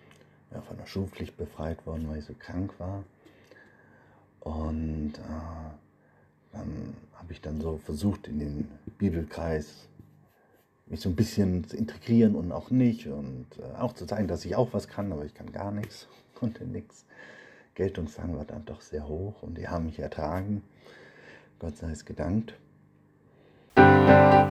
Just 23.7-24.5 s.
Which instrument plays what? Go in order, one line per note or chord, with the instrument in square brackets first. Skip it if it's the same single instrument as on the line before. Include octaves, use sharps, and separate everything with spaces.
[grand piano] G2 D3 G3 C4 G4
G2 D3 G3 C4
G4